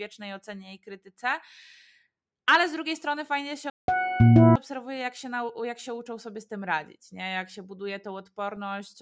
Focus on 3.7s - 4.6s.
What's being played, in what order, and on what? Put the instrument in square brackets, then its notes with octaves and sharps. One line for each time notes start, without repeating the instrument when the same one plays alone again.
[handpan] F#5
A#2
E4